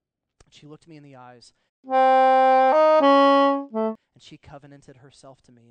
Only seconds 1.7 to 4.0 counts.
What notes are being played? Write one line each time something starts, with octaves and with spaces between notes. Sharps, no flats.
C4
D#4
C#4
A3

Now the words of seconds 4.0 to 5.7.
and she covenanted herself to me.